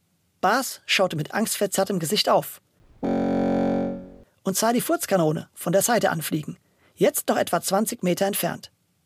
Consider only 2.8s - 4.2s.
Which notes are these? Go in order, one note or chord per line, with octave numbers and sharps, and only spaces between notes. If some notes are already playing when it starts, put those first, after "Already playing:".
F#1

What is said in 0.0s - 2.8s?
Bas schaute mit angstverzerrtem Gesicht auf